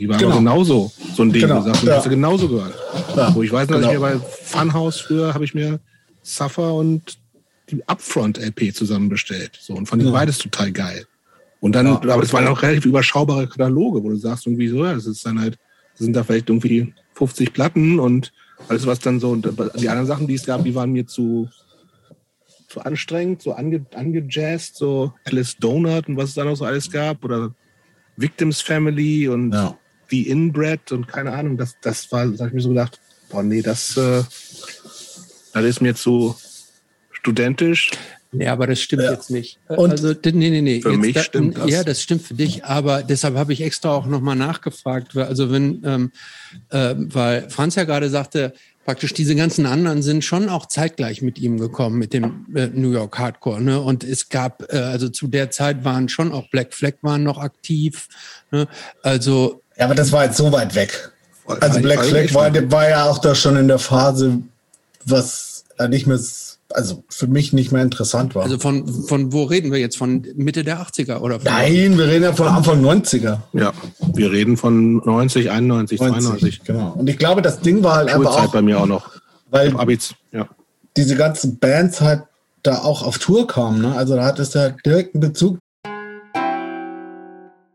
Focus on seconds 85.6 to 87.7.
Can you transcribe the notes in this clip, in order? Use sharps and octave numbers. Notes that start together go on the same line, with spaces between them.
G#3
F#3 C4 E4 G5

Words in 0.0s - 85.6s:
Die waren Genau. genauso so ein Ding Genau, gesagt. Und ja. hast du genauso gehört. Ja, Wo ich weiß noch, dass ich genau. mir bei Funhouse früher habe ich mir Suffer und die Upfront-LP zusammen bestellt. So, und fand ich Ja. beides total geil. Und dann, Ja. aber das waren auch relativ überschaubare Kataloge, wo du sagst irgendwie so, ja, das ist dann halt, sind da vielleicht irgendwie 50 Platten und alles, was dann so, und die anderen Sachen, die es gab, die waren mir zu, zu anstrengend, so ange, angejazzt, so Alice Donut und was es da noch so alles gab, oder Victims Family und Ja. The Inbred und keine Ahnung, das, das war, da hab ich mir so gedacht, boah, nee, das, äh, das ist mir zu studentisch. Nee, aber das stimmt Ja. jetzt nicht. Äh, Und- also, nee, nee, nee. Für Jetzt mich da, stimmt das. Ja, das stimmt für dich, aber deshalb habe ich extra auch nochmal nachgefragt. Also wenn, ähm, äh, weil Franz ja gerade sagte, praktisch diese ganzen anderen sind schon auch zeitgleich mit ihm gekommen, mit dem äh, New York Hardcore. Ne? Und es gab, äh, also zu der Zeit waren schon auch Black Flag waren noch aktiv. Ne? Also ja, aber das war jetzt so weit weg. Also Black Also Flag war, war ja auch da schon in der Phase, was äh, nicht mehr, also für mich nicht mehr interessant war. Also von, von wo reden wir jetzt? Von Mitte der 80er oder von Nein, wir reden ja von Anfang 90er. Ja, wir reden von 90, 91, 92. Genau. Und ich glaube, das Ding war halt einfach Schulzeit auch, bei mir auch noch. weil Abiz, ja. diese ganzen Bands halt da auch auf Tour kamen. Ne? Also da hattest du halt direkten Bezug.